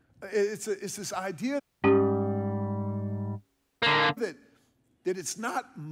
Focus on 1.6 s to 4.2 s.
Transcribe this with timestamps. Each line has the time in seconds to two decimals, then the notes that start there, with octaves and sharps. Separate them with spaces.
1.84 G#2 G3 C#4 G4
3.83 D3 A#3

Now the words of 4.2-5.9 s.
that, that it's not